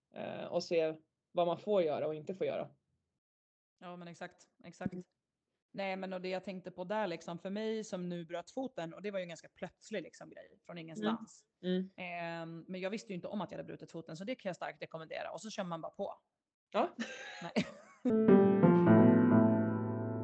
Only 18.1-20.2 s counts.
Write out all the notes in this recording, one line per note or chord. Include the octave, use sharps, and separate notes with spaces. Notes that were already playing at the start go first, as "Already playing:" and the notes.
Already playing: A3
G3
F3
A2
B2
A2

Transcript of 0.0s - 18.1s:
eh, och se vad man får göra och inte får göra. Ja men exakt, exakt. Nej men och det jag tänkte på där liksom för mig som nu bröt foten och det var ju en ganska plötslig liksom grej från ingenstans. Mm. Ehm, men jag visste ju inte om att jag hade brutit foten så det kan jag starkt rekommendera och så kör man bara på. Ja, Nej.